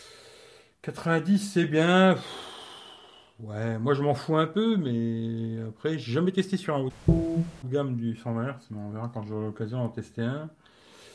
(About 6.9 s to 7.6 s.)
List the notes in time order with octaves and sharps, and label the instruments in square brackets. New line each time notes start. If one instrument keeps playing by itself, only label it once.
[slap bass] E3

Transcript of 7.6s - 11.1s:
de gamme du 120 Hz, mais on verra quand j'aurai l'occasion d'en tester un.